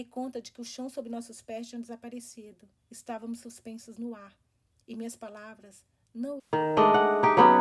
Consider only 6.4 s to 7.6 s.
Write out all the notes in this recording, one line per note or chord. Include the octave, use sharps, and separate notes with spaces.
D#3
G#3 A3 D4 D#5
F#5
D#4 G4
F#3 B3 C#4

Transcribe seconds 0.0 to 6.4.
conta de que o chão sob nossos pés tinha desaparecido. Estávamos suspensos no ar, e minhas palavras não